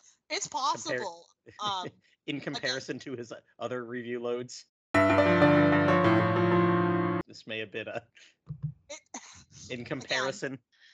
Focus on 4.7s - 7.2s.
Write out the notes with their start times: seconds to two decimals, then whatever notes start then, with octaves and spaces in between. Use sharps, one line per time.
4.94 G2 E5
5.10 G2
5.18 D5
5.26 F3
5.41 D3 D5
5.57 G2
5.72 G2
5.88 F3 C#5
6.04 A2
6.20 A2
6.36 F3
6.51 F3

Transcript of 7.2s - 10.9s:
This may have been a it, in comparison.